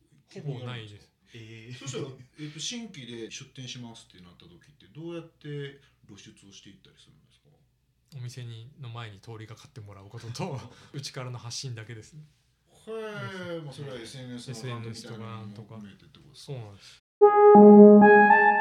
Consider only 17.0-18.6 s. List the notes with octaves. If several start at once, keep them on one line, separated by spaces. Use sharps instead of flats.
G#4
G#3
G#3
G#5
A5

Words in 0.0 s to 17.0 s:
ほぼないです。えそしたら、えっと新規で出店しますってなった時ってどうやって露出をしていったりするんですか？お店にの前に通りがかってもらうこととうちからの発信だけです。ね へえ、まあ、それは SNS のアカウントみたいなのも SNS とか含めてってことですそうなんです。